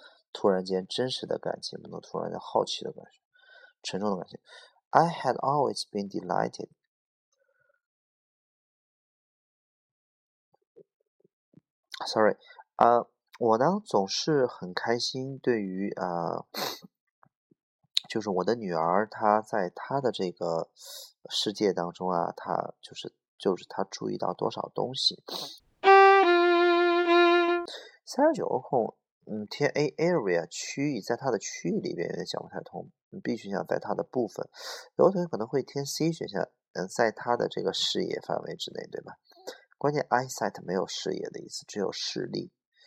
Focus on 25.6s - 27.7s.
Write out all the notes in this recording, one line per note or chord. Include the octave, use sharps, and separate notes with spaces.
G4
F4
F4